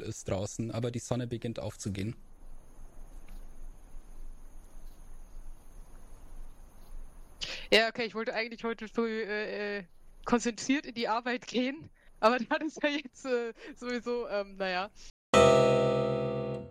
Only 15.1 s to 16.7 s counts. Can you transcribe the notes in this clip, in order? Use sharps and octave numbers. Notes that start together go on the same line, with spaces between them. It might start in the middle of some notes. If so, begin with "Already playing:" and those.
C#2 C3 D#5 E5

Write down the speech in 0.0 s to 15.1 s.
ist draußen, aber die Sonne beginnt aufzugehen. Ja, okay, ich wollte eigentlich heute früh äh, äh, konzentriert in die Arbeit gehen, aber da das ja jetzt äh, sowieso, ähm, naja,